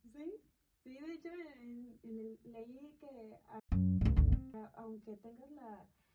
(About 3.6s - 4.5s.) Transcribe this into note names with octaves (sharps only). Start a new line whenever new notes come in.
F#2
C#2 G#2
G#1 D2
C4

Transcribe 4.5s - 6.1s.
aunque tengas la,